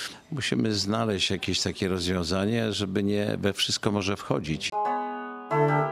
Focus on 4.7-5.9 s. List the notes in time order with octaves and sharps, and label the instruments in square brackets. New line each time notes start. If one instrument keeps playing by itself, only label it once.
[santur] G#3
B3 C#5
[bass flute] D3 [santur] A3 E4 A4
[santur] A#3 G4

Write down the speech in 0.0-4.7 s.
Musimy znaleźć jakieś takie rozwiązanie, żeby nie we wszystko może wchodzić.